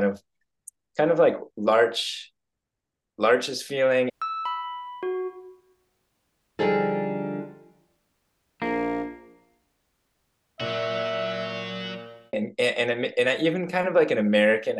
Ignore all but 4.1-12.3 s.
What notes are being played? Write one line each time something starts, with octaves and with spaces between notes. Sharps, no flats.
E6
B5
F#4
D3 F3 G3 D#4 G#4 A4
A#1 A#3
A#2 F#3 F#4 E5